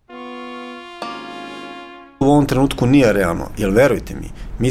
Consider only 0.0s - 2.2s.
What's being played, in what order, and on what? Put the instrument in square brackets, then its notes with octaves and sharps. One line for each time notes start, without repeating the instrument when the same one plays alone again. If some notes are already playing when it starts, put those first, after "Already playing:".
[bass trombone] B3 [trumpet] F4 [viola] F5 C#6
[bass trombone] G#1 [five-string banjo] A#3 [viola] C#4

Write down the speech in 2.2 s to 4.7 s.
u ovom trenutku nije realno, jer mi, mi